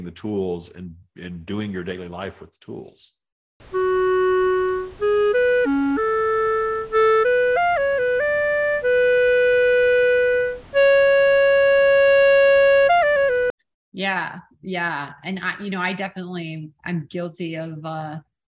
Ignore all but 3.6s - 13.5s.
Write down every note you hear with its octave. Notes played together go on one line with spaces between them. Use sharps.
F#4
G#4
B4
C#4
A4
A4
B4
F5
C#5
B4
D5
B4
C#5
F5
D5
C#5
B4